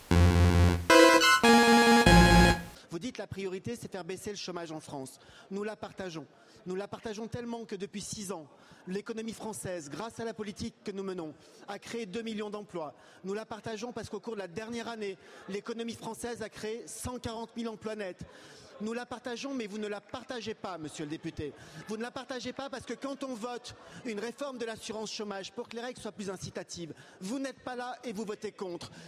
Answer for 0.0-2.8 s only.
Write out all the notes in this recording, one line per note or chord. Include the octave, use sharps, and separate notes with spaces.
F2
E4 B4 C5
C6 E6 F#6
A#3 G#5
A1 F3 G#5